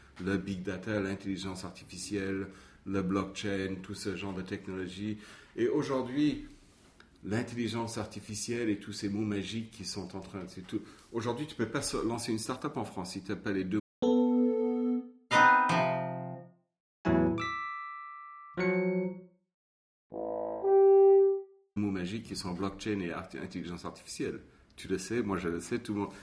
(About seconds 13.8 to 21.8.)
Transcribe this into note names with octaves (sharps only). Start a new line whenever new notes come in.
B3 A4
B3 C4 D#4 B4 D#5 F5
C3 F3
E2 A2 E3 F#3 E4 G#5
D6 E6 B6
F3 F#3 C#7
A1
G4